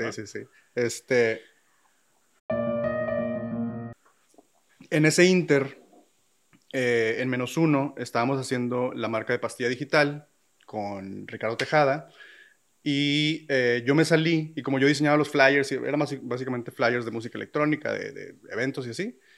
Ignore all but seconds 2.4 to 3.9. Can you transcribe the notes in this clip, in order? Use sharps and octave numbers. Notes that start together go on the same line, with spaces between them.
A#2 D5
A#2
A#2 D#5
A#2
D5
A#2 D#5
A#2
A#2
A#2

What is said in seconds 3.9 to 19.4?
En ese Inter, eh, en menos uno, estábamos haciendo la marca de pastilla digital con Ricardo Tejada. Y eh, yo me salí, y como yo diseñaba los flyers, eran básicamente flyers de música electrónica, de, de eventos y así,